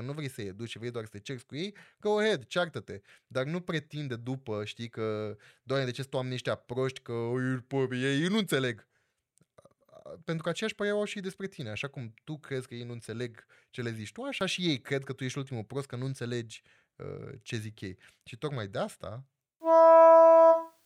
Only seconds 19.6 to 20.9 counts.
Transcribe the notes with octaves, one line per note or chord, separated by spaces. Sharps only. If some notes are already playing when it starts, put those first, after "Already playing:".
E4